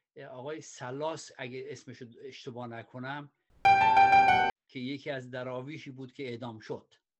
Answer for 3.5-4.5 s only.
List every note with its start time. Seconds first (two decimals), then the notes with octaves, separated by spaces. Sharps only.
3.65 G5
3.81 A5
3.97 G5
4.12 G5
4.28 F#5